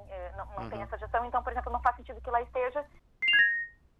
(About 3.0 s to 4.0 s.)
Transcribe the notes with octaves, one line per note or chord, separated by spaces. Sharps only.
C7
F7
G#6
A#6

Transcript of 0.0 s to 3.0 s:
não, não uhum. tem essa gestão, então, por exemplo, não faz sentido que lá esteja,